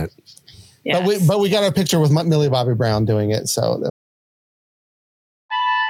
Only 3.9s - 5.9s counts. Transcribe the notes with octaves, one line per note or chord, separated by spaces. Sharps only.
A5 B5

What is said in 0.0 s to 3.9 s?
hat. Yes. But we but we got our picture with Millie Bobby Brown doing it, so that